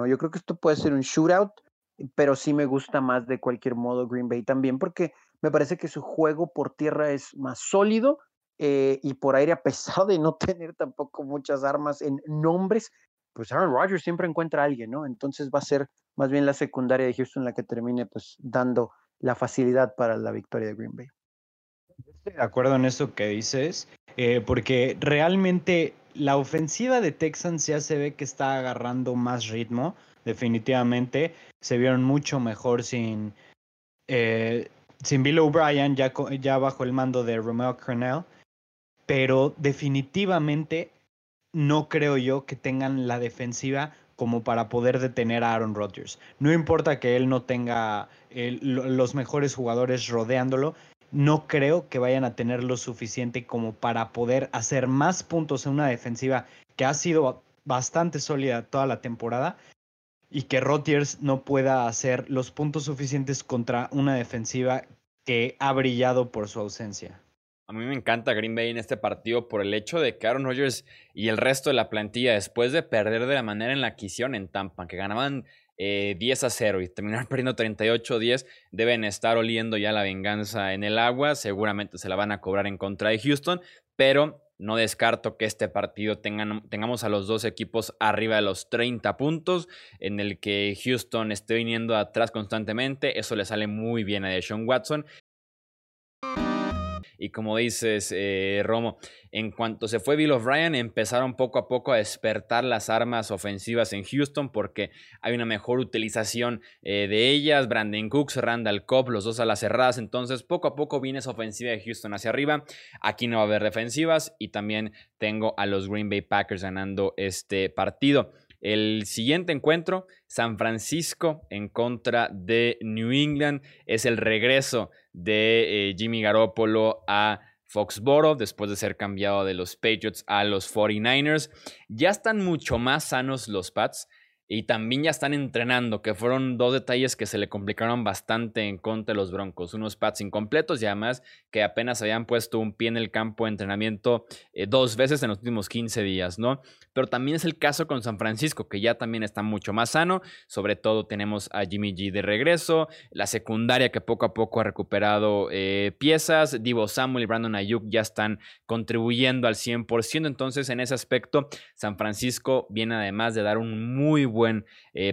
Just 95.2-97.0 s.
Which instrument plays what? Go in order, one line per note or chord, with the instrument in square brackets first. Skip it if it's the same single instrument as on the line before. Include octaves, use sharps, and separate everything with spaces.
[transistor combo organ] C4 D6
[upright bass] E3 B3 [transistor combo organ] G3 D4 D#4
[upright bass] E2 F#3 [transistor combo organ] D#5